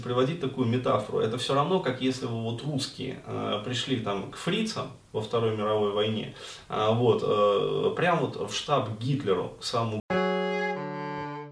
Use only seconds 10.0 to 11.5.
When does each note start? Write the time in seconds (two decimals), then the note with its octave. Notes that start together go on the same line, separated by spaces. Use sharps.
10.10 F#3 G#4
10.76 D3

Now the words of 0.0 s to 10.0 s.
приводить такую метафору, это все равно, как если бы вот русские а, пришли там к фрицам во Второй мировой войне, вот, прямо вот в штаб Гитлеру, к самому